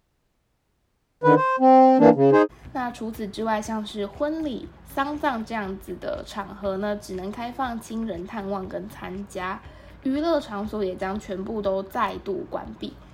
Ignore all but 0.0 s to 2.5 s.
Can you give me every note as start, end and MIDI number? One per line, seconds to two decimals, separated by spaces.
1.24 1.34 50
1.24 1.34 51
1.24 1.34 71
1.36 1.56 72
1.60 1.97 60
2.00 2.09 52
2.00 2.09 58
2.00 2.09 62
2.15 2.30 49
2.32 2.42 63
2.32 2.42 68
2.32 2.42 72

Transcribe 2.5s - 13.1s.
那除此之外，像是婚礼、丧葬这样子的场合呢，只能开放亲人探望跟参加。娱乐场所也将全部都再度关闭。